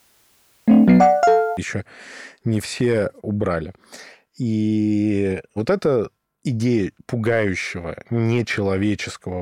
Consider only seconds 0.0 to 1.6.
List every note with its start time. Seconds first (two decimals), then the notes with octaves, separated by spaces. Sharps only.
0.68 A3 C4 D4
0.88 F#3 B3 C7
1.00 D5 F#5
1.23 A4 F5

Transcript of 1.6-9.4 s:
еще не все убрали. И вот это идея пугающего, нечеловеческого